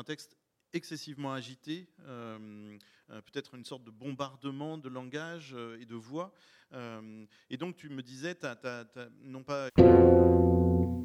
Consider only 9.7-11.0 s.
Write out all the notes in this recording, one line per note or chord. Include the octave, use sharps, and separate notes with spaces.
F2 B2 F3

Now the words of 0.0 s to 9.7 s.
un texte excessivement agité, peut-être une sorte de bombardement de langage et de voix. Et donc tu me disais, non pas